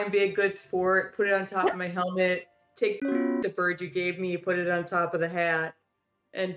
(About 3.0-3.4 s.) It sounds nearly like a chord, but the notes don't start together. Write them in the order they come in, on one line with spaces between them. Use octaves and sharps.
C#4 C#5 F#4 B3 F4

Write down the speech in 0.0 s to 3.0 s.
and be a good sport, put it on top of my helmet, take